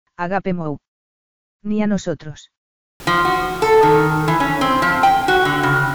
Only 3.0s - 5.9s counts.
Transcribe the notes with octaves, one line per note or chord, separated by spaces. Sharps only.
F3
F#4
A4
D#3
E3
C#4
C4
F3
G5
F#4
D3
C#3